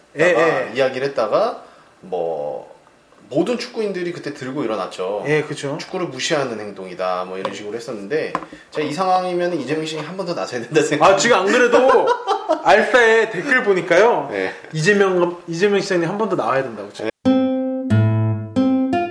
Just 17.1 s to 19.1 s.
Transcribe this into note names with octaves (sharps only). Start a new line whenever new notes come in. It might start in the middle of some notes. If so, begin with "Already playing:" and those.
C4
A2
C4
F4